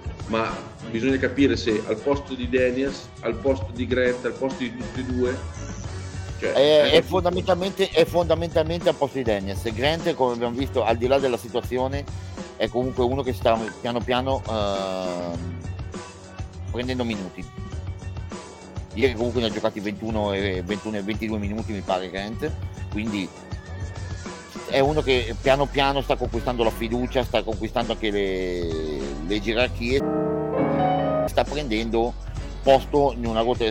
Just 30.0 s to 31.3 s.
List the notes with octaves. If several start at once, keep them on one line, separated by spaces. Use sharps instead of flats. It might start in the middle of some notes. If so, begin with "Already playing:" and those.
Already playing: D#2 D#3 F#3 A3 D#5
C5
D#2 C#3 G#3 C#5
F#5
D#5